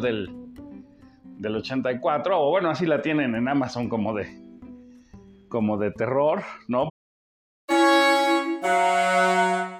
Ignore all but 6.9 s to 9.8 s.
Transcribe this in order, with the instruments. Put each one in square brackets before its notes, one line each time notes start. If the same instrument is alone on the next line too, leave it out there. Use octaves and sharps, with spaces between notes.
[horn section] C#4 C#5 [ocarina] E4
[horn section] F#3 [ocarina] F5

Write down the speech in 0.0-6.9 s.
del, del 84, o bueno, así la tienen en Amazon como de, como de terror, ¿no?